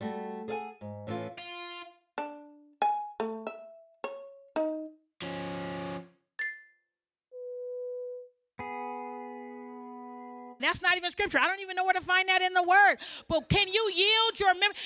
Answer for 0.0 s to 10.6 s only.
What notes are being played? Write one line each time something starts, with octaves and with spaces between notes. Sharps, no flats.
G3 A3 F#4
G#4 A4 D5 F5 F#5 G#5
G#2
A2 E3 C#4 F4
F4
D4
G#5
A3
E5
C#5
D#4
F3 C#4
A6 C7
B4
B3 G#4